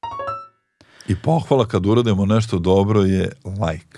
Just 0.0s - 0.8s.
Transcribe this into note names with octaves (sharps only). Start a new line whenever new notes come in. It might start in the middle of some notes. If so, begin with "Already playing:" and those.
A#5
C#6
C#5
E6